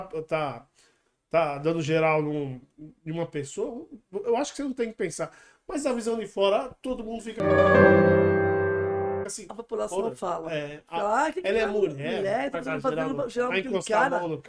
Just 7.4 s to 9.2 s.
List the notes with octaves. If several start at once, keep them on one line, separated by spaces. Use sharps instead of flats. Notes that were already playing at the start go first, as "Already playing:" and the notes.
Already playing: F#2 D#3 G3 C#5 D5
C#5
D5
C#5
G2 E3 G3 C5